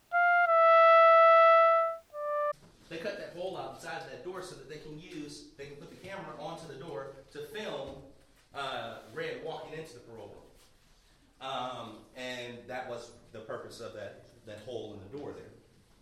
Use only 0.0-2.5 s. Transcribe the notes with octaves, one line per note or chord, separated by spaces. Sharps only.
F5
E5
D5